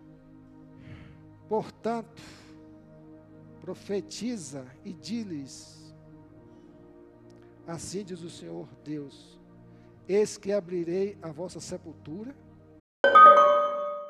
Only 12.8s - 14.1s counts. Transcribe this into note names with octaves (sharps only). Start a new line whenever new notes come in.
C#5
D#6
D5
C#6